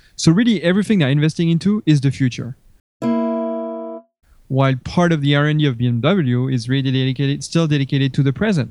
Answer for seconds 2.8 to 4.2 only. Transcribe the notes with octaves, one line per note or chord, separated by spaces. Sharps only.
A#3 E4